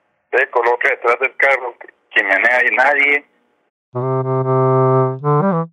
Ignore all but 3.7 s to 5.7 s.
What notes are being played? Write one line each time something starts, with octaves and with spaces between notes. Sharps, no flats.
B2
C3
C3
C3
D3
G3
E3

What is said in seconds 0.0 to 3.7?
se coloca detrás del carro chimenea y nadie,